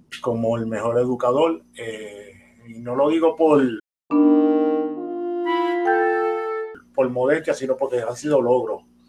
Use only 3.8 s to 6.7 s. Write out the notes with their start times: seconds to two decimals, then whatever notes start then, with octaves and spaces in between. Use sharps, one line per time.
4.11 D#3 B3 D4
4.98 F4
5.46 E4 B5
5.85 A4 G5 G6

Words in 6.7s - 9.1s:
por modestia, sino porque ha sido logro.